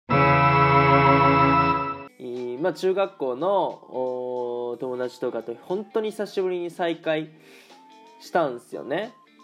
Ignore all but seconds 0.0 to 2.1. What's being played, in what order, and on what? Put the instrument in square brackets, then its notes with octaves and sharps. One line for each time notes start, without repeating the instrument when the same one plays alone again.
[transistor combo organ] E2 B4 E6 [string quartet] C#3